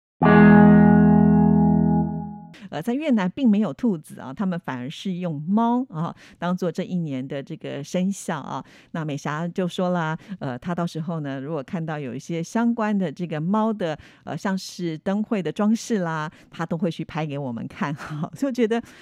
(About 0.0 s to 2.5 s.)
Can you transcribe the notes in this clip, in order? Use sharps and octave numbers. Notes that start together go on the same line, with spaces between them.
E2 G#3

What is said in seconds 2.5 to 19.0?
呃，在越南并没有兔子啊，他们反而是用猫啊当做这一年的这个生肖啊。那美霞就说啦，呃，她到时候呢，如果看到有一些相关的这个猫的呃，像是灯会的装饰啦，她都会去拍给我们看哈， 就觉得